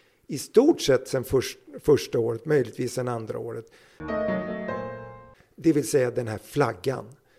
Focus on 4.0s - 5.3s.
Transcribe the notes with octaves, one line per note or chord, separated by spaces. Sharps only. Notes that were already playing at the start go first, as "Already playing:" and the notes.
Already playing: D#2
A3 D#5
F#3
A3
A#2 C5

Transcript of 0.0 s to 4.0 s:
i stort sett sedan först, första året, möjligtvis sedan andra året.